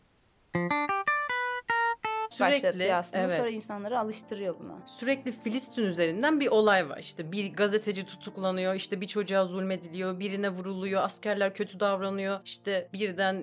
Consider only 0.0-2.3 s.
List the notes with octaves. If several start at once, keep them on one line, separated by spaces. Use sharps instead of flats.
F3
D4
G4
D5
B4
A#4
A4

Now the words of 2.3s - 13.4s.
Sürekli, başlatıyor aslında. evet. Sonra insanları alıştırıyor buna. sürekli Filistin üzerinden bir olay var. İşte bir gazeteci tutuklanıyor, işte bir çocuğa zulmediliyor, birine vuruluyor, askerler kötü davranıyor. İşte birden